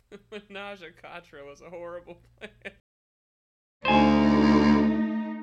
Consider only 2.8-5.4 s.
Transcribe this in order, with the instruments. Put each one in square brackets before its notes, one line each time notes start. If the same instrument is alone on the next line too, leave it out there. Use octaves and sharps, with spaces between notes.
[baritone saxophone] D2 [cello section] A3 D#4 [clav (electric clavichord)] C5 G#5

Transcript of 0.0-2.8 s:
Menage a Quatre was a horrible plan.